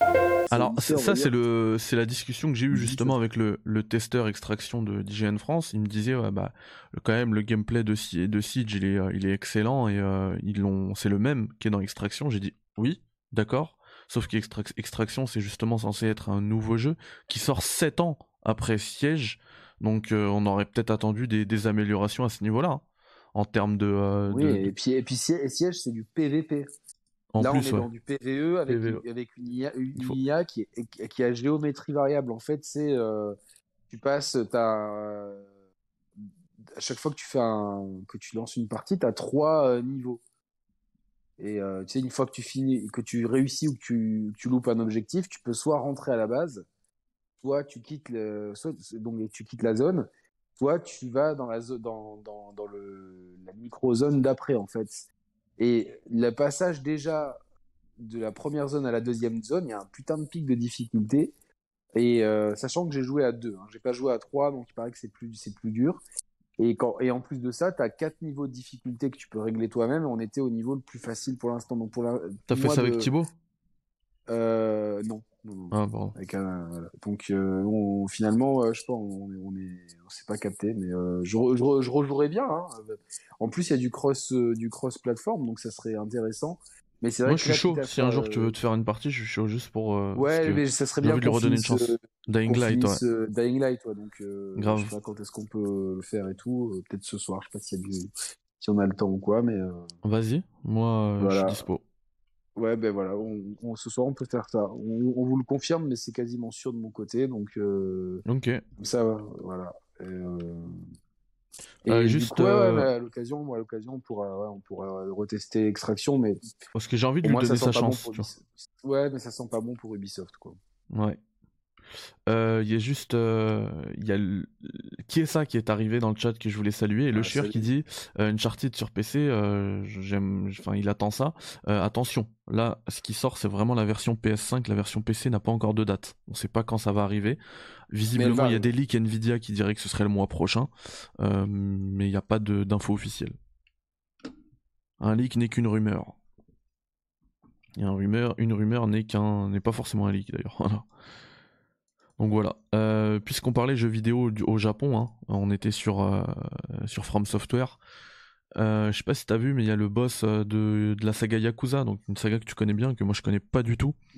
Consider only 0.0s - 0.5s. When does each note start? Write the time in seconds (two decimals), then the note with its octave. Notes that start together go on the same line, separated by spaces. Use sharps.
0.01 F5
0.08 F4
0.14 C5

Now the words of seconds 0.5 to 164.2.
Alors ça c'est le c'est la discussion que j'ai eue justement avec le le testeur extraction de d'IGN France. Il me disait ouais bah quand même le gameplay de Si- de Siege il est euh, il est excellent et euh, ils l'ont c'est le même qui est dans Extraction. J'ai dit oui d'accord. Sauf qu'Extraction c'est justement censé être un nouveau jeu qui sort sept ans après Siege. Donc euh, on aurait peut-être attendu des des améliorations à ce niveau-là hein, en termes de, euh, Oui, de- et puis, et puis Siege, c'est du PVP. en Là, plus on est ouais. dans du PVE avec, PVE. Une, avec une IA, une faut- IA qui, est, qui a géométrie variable. En fait, c'est euh, tu passes, t'as à chaque fois que tu fais un, que tu lances une partie, t'as trois euh, niveaux. Et euh, tu sais, une fois que tu finis, que tu réussis ou que tu, que tu loupes un objectif, tu peux soit rentrer à la base, soit tu quittes le, soit donc tu quittes la zone, soit tu vas dans la zone, dans, dans, dans le la micro zone d'après en fait. Et le passage déjà de la première zone à la deuxième zone, il y a un putain de pic de difficulté. Et euh, sachant que j'ai joué à deux, hein, j'ai pas joué à trois, donc il paraît que c'est plus c'est plus dur. Et quand et en plus de ça, t'as quatre niveaux de difficulté que tu peux régler toi-même. On était au niveau le plus facile pour l'instant. Donc pour la, T'as fait ça de- avec Thibaut? Euh, non. Non. Ah pardon. Avec un, voilà. Donc euh, on, finalement, euh, je sais pas, on, est- on est, on s'est pas capté, mais euh, je, re- je, re- je rejouerais bien. Hein. En plus, il y a du cross, euh, du cross plateforme, donc ça serait intéressant. Mais c'est vrai Moi que je suis chaud. Si un jour tu euh, veux te faire une partie, je suis chaud juste pour. euh, Ouais, mais ça serait bien de lui redonner une chance. Dying Light, ouais. Dying Light, ouais. Donc, euh, Grave. je sais pas quand est-ce qu'on peut le faire et tout. Peut-être ce soir. Je sais pas s'il y a du, si on a le temps ou quoi, mais euh, Vas-y, moi euh, Voilà. je suis dispo. Ouais, ben voilà. On, on- ce soir, on peut faire ça. On, on vous le confirme, mais c'est quasiment sûr de mon côté, donc euh, Ok. ça, voilà. Et, euh, et Euh, juste, coup, ouais, ouais, euh, mais à l'occasion, moi, à l'occasion, on pourra, ouais, on pourra retester Extraction, mais Parce que j'ai envie de lui moi, ça donner sa bon chance. pour tu vois. Ubisoft. Ouais, mais ça sent pas bon pour Ubisoft, quoi. Ouais. Euh, Il y a juste, euh, il y a qui est ça qui est arrivé dans le chat que je voulais saluer? Et le Ah, chieur qui dit euh, Uncharted sur PC, euh, j'aime, enfin il attend ça. Euh, attention, là ce qui sort c'est vraiment la version PS5, la version PC n'a pas encore de date. On sait pas quand ça va arriver. Visiblement il y a des leaks Nvidia qui diraient que ce serait le mois prochain, euh, mais il n'y a pas de d'infos officielles. Un leak n'est qu'une rumeur. Et un rumeur, une rumeur n'est qu'un, n'est pas forcément un leak d'ailleurs. Voilà. Donc voilà. Euh, Puisqu'on parlait jeux vidéo du- au Japon, hein, on était sur euh, sur From Software. Euh, je sais pas si t'as vu, mais il y a le boss euh, de, de la saga Yakuza, donc une saga que tu connais bien, que moi je connais pas du tout,